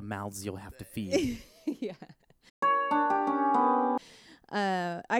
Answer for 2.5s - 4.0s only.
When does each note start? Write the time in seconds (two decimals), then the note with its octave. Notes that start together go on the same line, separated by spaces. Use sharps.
2.62 C#5
2.91 D4
3.10 G4
3.27 C#4
3.54 B3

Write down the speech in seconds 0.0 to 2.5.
mouths you'll have to feed. yeah.